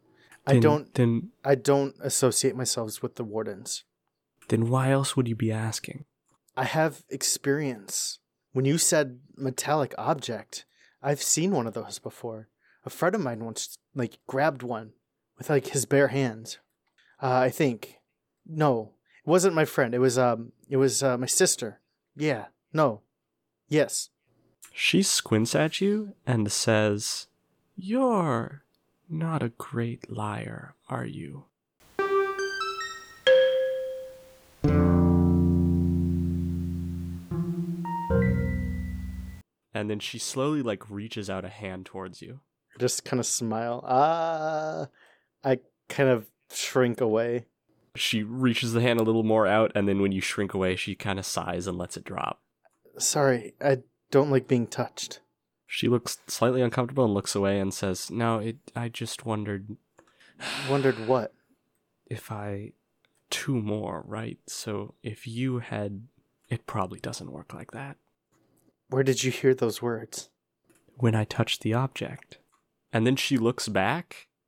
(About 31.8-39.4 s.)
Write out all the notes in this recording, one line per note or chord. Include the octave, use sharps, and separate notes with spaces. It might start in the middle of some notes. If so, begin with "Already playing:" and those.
G4
G6
E6
A#6
C5
F2 D3
E3 F3
A#5
E2 B2 F#3 A#4 C5
B1 B6